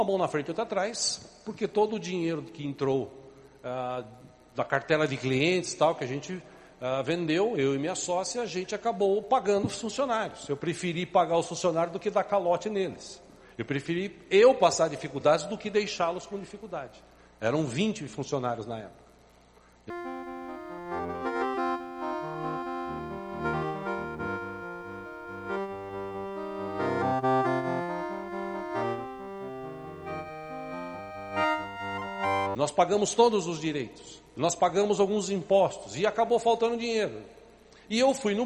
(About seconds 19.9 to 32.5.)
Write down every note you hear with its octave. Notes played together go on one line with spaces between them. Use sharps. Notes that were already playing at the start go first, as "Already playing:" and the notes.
Already playing: F4
C4
C4
D#4
F3
F2 G4
G4
C4
F4 A#4
C4
G4
C4 F4
C4
D#4
D#3
C4
C4
D#2
G3
D#2
A#4
D#3 G4
G3
F4 A#4
D#2
G2 F4 A#4
G2
F3
G2
D#4
G2
G3 G4
G2
G3
G3
D#4
G2
C3 F4 A#4
C3 G4
C3 G4
C3 F4
F3
D#4
G3
G3
D#4
A#2 G4
C4
G3
C3
D#3
F2
D#3 D#5 G5
D#3
C4
F3
G2
G2
D#4 F5 A#5
G2
G2
C6
G3 F5 A#5
G2 G5 C6